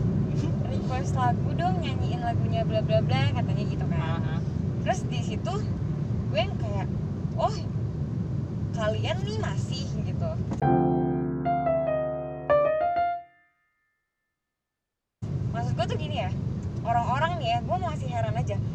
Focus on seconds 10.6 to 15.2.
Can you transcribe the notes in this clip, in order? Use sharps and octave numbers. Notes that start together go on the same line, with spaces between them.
D2 C3 F3 G5
F5
E5
D#5
D5
D#5
F5
F5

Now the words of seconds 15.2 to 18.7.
Maksud gue tuh gini ya orang-orang nih ya gue masih heran aja.